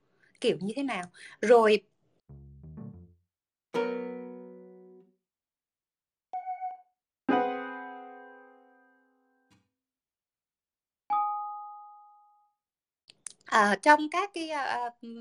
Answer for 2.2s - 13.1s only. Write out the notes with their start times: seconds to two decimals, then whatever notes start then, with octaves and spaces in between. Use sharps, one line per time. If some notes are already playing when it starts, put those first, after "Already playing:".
2.29 C#2
2.64 D#2
2.77 A#2 D3 F#3 A3
2.94 F2
3.74 F#3 B3 A#4
6.33 F#5
7.29 C4 G#4 B4 F#5
11.10 G#5 D#6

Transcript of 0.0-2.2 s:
kiểu như thế nào. Rồi